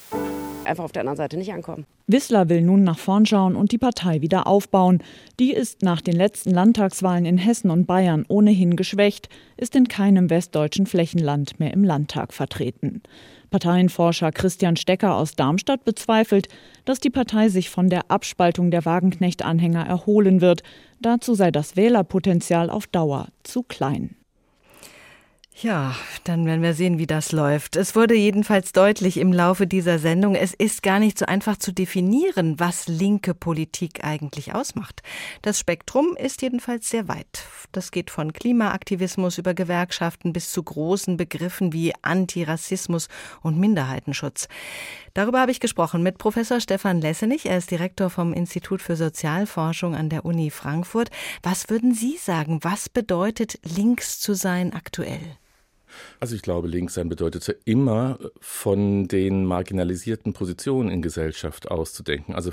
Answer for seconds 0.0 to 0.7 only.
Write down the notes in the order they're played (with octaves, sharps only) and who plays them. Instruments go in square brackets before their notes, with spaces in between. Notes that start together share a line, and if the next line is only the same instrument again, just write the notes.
[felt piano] D2 D3 G3 D4 B4 [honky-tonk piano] A4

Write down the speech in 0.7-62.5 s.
einfach auf der anderen Seite nicht ankommen. Wissler will nun nach vorn schauen und die Partei wieder aufbauen. Die ist nach den letzten Landtagswahlen in Hessen und Bayern ohnehin geschwächt, ist in keinem westdeutschen Flächenland mehr im Landtag vertreten. Parteienforscher Christian Stecker aus Darmstadt bezweifelt, dass die Partei sich von der Abspaltung der Wagenknecht-Anhänger erholen wird. Dazu sei das Wählerpotenzial auf Dauer zu klein. Ja, Dann werden wir sehen, wie das läuft. Es wurde jedenfalls deutlich im Laufe dieser Sendung, es ist gar nicht so einfach zu definieren, was linke Politik eigentlich ausmacht. Das Spektrum ist jedenfalls sehr weit. Das geht von Klimaaktivismus über Gewerkschaften bis zu großen Begriffen wie Antirassismus und Minderheitenschutz. Darüber habe ich gesprochen mit Professor Stefan Lessenich. Er ist Direktor vom Institut für Sozialforschung an der Uni Frankfurt. Was würden Sie sagen? Was bedeutet links zu sein aktuell? Also ich glaube, links sein bedeutete immer von den marginalisierten Positionen in Gesellschaft auszudenken, also